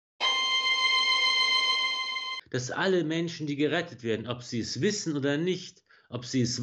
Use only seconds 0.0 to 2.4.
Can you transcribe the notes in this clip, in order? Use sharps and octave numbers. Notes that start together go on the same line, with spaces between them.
C6 C7